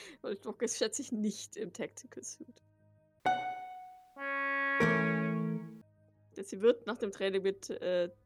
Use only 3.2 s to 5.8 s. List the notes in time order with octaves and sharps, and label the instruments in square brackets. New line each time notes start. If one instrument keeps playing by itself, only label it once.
[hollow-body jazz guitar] F#5
[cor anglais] C#4
[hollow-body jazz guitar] E3 A3 A#4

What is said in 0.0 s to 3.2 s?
Weil Doc ist, schätze ich, nicht im Tactical Suit.